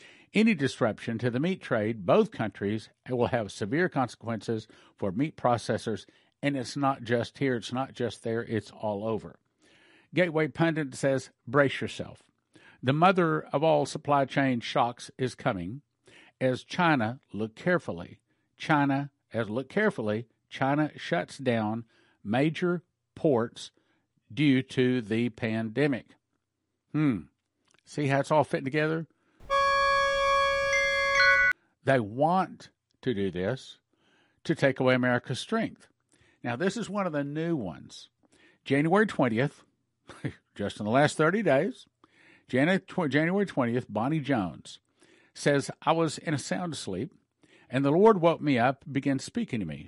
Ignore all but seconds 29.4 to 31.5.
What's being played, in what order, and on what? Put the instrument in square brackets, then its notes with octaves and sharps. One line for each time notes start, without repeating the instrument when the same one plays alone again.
[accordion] C#5 C#6 D6
[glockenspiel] C7
F#6 B6 C#7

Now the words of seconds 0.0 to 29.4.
Any disruption to the meat trade, both countries will have severe consequences for meat processors, and it's not just here, it's not just there, it's all over. Gateway Pundit says, brace yourself. The mother of all supply chain shocks is coming as China, look carefully, China, as look carefully, China shuts down major ports due to the pandemic. Hmm. See how it's all fitting together?